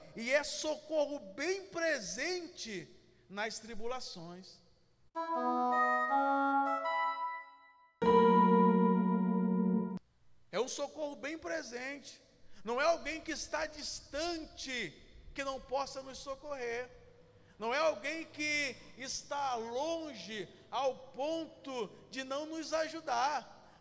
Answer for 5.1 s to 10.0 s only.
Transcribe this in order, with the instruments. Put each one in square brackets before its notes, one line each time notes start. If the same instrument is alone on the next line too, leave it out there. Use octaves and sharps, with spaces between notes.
[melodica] E4
B3
D#5
C#4
E5
B5
[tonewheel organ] F#3 A3 A#3 [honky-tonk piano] A#4 B5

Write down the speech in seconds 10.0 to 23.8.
É um socorro bem presente. Não é alguém que está distante que não possa nos socorrer. Não é alguém que está longe ao ponto de não nos ajudar.